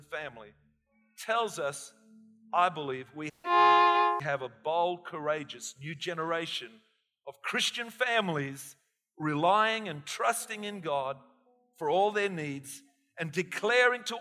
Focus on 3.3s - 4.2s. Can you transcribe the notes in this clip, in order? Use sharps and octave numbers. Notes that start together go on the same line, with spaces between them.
F4 G#4